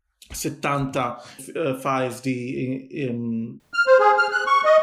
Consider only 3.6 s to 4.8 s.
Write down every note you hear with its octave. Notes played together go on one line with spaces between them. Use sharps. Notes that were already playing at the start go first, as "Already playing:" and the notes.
F6
C5
G#4
F6
F#6
C#6
D#5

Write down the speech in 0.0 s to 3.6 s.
70 uh, files di, um,